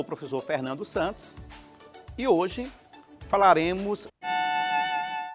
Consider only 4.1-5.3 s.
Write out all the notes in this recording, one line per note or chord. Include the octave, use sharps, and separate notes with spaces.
F#5 A5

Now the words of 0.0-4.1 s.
professor Fernando Santos e hoje falaremos